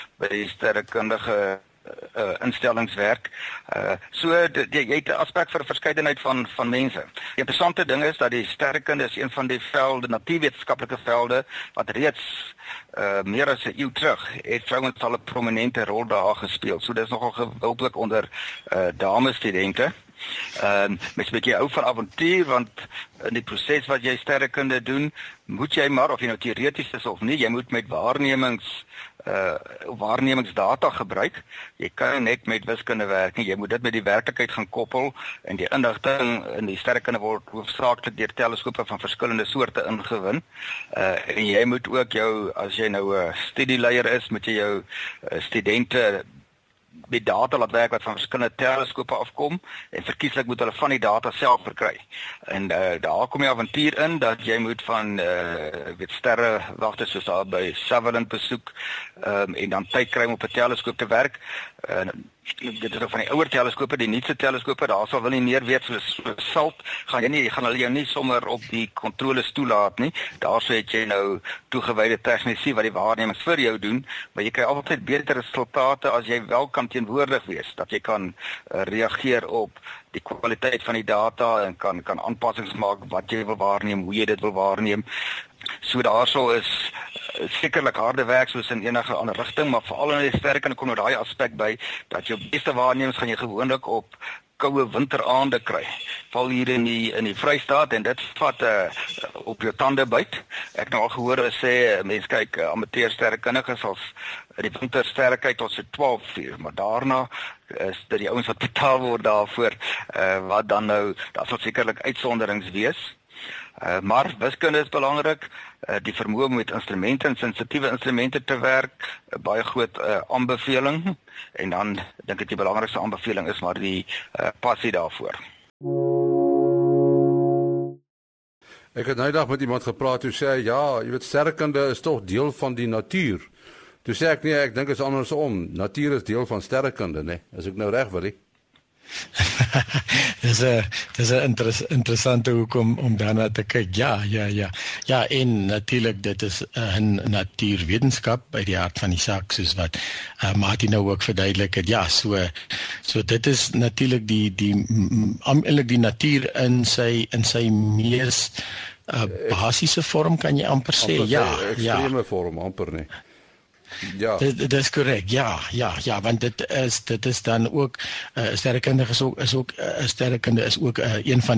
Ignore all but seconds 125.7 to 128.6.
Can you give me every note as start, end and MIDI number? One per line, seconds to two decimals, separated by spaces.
125.84 127.89 49
125.84 127.89 65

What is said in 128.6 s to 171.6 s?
Ek het nou dag met iemand gepraat hoe sê ja, jy weet sterrekunde is tog deel van die natuur. Toe sê ek nee, ek dink is andersom. Natuur is deel van sterrekunde, né? Nee. As ek nou reg wil. dis 'n dis 'n interes, interessante hoekom om daarna te kyk. Ja, ja, ja. Ja, en natuurlik dit is 'n natuurwetenskap by die hart van die saak soos wat uh, Martin nou ook verduidelik het. Ja, so so dit is natuurlik die die eintlik die natuur in sy in sy mees uh, basiese vorm kan jy amper sê. Amper ja, ja. Extreme vorm amper nie. Ja. Dit, dit is korrek. Ja, ja, ja, want dit is dit is dan ook 'n uh, sterrekundige is ook is ook 'n uh, sterrekunde is ook uh, een van